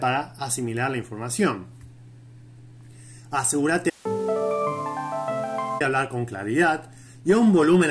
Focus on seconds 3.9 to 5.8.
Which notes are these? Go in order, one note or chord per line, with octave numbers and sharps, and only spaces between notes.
A2 G3 C4 A4
E5
D5
D6
D3 C4 C6
A5
G5
E5
C3 A3 C4 E5
G5
C6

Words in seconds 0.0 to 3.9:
para asimilar la información. Asegúrate